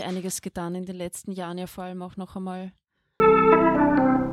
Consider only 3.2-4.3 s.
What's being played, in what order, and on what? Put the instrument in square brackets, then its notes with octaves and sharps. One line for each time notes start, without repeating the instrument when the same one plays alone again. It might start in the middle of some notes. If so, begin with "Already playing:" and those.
Already playing: [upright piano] C3 E3 G3 [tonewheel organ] A4
[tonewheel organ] E4
D4
C4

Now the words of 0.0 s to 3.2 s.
einiges getan in den letzten Jahren, ja vor allem auch noch einmal.